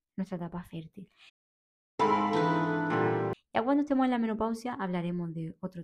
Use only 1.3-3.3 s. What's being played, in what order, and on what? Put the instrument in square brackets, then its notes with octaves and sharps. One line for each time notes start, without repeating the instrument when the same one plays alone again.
[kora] G#2 C4 [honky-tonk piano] A4 B5 [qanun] A#4 F5
[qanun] E3 D#4 B4 [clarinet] D4
[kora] A#2 D3 G3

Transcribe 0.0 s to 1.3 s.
nuestra etapa fértil.